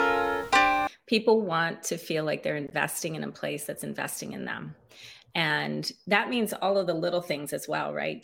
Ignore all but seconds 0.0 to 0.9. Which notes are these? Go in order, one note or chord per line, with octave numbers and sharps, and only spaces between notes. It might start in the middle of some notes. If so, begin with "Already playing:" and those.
Already playing: C#4 F4 A4 A#4
D4 G4 C5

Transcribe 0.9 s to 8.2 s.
people want to feel like they're investing in a place that's investing in them. And that means all of the little things as well, right?